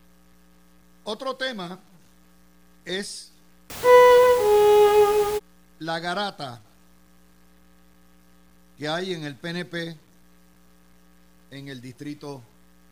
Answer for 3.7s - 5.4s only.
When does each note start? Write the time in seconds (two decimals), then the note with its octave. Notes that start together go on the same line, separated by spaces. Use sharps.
3.85 B4
4.41 G#4